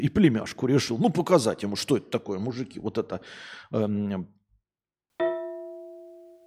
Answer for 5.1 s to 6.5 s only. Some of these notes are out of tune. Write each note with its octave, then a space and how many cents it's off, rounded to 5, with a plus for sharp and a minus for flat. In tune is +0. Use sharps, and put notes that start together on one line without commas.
F4 +0 E5 -5